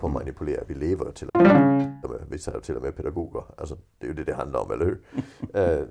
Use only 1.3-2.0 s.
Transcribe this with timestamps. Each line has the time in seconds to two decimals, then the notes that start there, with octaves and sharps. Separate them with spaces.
1.35 F4
1.40 F3
1.45 G3
1.50 D4
1.55 C#3